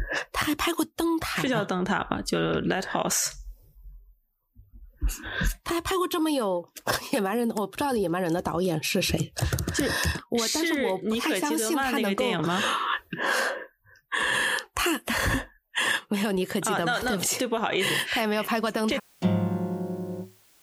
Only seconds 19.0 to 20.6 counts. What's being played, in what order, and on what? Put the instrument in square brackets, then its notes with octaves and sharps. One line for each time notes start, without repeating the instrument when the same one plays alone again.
[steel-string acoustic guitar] G#2 F3 F#3